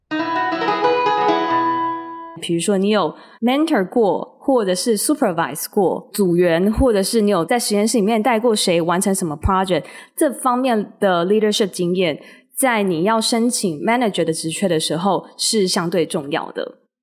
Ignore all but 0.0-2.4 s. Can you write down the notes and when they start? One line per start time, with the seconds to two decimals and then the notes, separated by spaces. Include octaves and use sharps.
0.11 D#4
0.19 B2 E4
0.36 F#4
0.51 F#3 B3 E4
0.61 A#4
0.68 G#4
0.84 B2 B4
1.06 G#4
1.17 F#3 B3
1.28 E4
1.50 B2